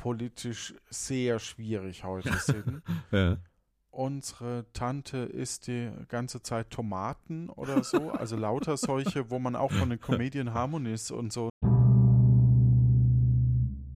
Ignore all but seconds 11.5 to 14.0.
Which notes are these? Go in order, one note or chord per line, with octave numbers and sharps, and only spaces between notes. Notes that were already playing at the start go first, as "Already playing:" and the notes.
C#2 B2 G3